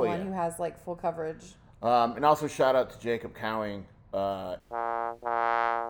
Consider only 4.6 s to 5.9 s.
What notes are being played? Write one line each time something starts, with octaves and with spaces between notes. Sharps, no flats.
A#2
A#2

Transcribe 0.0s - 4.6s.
someone yeah. who has like full coverage. Um, and also shout out to Jacob Cowing. Uh,